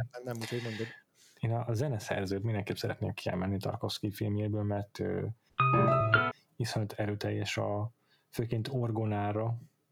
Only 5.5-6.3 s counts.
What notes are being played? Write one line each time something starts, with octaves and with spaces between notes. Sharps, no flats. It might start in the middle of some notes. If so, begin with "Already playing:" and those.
C3 D#6
A#1 A2 G3
E5 E6
A2
B3 A4 F6